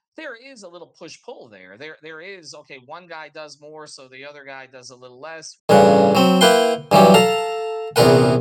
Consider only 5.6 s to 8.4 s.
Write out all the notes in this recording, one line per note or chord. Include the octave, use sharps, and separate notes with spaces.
A1 G2 C#3 F#5
F#3 C4
A#3 E4 B4 F#5 G5 C6
G2 E3 F#3 G4
A4 F5 A#5
A#1 E2 C3 A#4 B4 F#5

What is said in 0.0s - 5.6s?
there is a little push pull there. There there is okay, one guy does more, so the other guy does a little less.